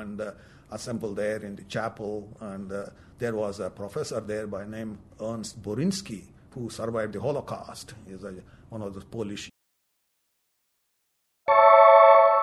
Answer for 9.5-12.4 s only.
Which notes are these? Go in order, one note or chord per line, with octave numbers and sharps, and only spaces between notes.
C#5 E5 A5 C#6